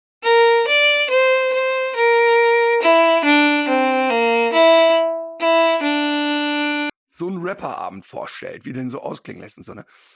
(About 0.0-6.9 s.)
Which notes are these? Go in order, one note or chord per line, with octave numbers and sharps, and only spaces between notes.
A#4
D5
C5
C5
A#4
E4
D4
C4
A#3
E4
E4
D4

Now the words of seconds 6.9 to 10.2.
so einen Rapperabend vorstellt, wie den so ausklingen lässt und so, ne?